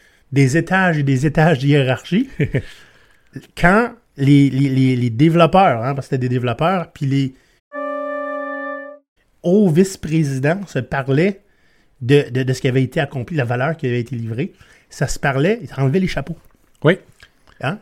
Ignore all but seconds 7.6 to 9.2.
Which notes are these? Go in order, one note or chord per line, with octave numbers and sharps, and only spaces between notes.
C#4 D5